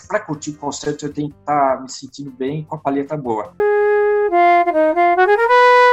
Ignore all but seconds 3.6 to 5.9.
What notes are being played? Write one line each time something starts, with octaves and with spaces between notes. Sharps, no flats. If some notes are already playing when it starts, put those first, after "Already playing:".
Already playing: G#4
F4
F4
D#4
F4
F#4
G#4
A#4
B4